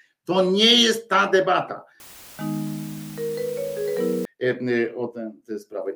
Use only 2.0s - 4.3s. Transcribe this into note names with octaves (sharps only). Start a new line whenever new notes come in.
D#3 G#3 B3 D#4
A#4
B4
C#5
G#4
B4
F#3 B3 E4 A#4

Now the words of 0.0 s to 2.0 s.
To nie jest ta debata.